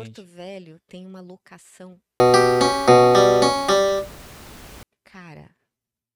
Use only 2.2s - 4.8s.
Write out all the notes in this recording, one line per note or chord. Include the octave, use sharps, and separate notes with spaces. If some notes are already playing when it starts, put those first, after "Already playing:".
Already playing: B2
G4
C#4
B2
G3
C#4
G3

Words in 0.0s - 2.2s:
Porto Velho tem uma locação